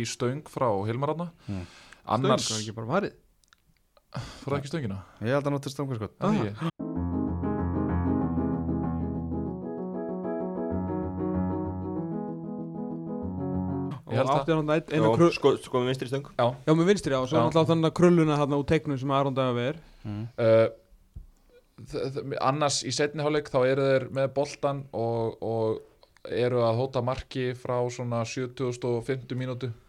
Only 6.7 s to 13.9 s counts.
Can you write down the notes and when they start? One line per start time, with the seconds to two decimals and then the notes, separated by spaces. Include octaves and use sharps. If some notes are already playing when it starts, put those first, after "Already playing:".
6.79 E3 A3 C4 D#4
6.96 F2
7.11 C3 D#3 G#3 C4
7.27 F2
7.42 C3 D#3 G#3 C4
7.58 F2
7.74 C3 D#3 G#3 C4
7.89 F2
8.05 C3 D#3 G#3 C4
8.21 E2
8.36 C3 E3 G#3
8.52 E2
8.67 C3 E3 G#3
8.83 E2
8.99 C3 E3 G#3
9.15 E2
9.31 C3 E3 G#3
9.46 F#3
9.61 B3 E4 G#4
9.77 F#3
9.92 B3 E4 G#4
10.09 F#3
10.24 B3 E4 G#4
10.40 F#3
10.55 B3 E4 G#4
10.70 F#2
10.87 D#3 F#3
11.02 F#2
11.17 D#3 F#3
11.34 F#2
11.50 D#3 F#3
11.65 F#2
11.81 D#3 F#3
11.96 E3
12.11 G#3 B3
12.28 E3
12.43 G#3 B3
12.58 E3
12.75 G#3 B3
12.90 E3
13.06 G#3 B3
13.22 F#2
13.37 C#3 F#3
13.53 F#2
13.68 C#3 F#3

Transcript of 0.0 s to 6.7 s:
í stöng frá Hilmar þarna. Mm. annars, Stöng, var ekki bara varið fór það ekki stöngina? Ég held að náttúrulega stangað sko Það ekki?